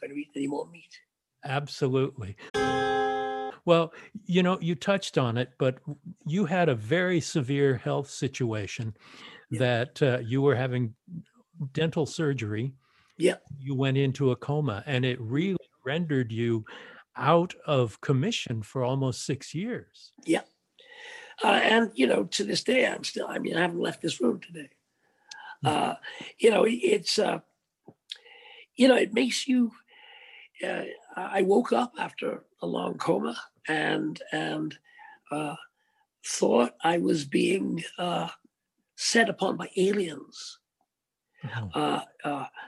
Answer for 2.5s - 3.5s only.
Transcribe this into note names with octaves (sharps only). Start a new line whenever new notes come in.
C4 G#4 C5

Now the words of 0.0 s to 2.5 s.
going to eat any more meat. Absolutely.